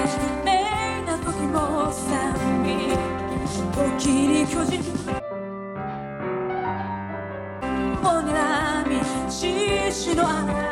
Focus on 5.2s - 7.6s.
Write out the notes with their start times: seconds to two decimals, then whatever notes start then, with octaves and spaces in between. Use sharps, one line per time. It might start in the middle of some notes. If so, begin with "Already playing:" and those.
Already playing: A#2 D5 E5
5.31 G3
5.75 C#2
6.20 B2 F#3
6.50 F#5
6.57 G5
6.65 G2 A#5
6.79 G5
6.87 A#5
7.09 E3 G3 E5
7.31 C#5